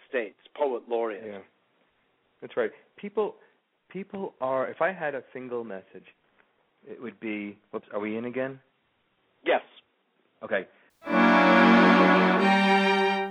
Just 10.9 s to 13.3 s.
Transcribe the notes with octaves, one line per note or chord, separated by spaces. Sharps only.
F#3 A#3 C#4 D4 E4
G3 G5 A#5